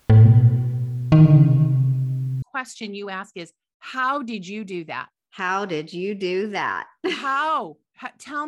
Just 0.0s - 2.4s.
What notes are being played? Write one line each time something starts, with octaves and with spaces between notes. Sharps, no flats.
A2
B2
D#3
D3
C#3
C3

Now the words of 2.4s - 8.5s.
question you ask is, How did you do that? How did you do that? how? Tell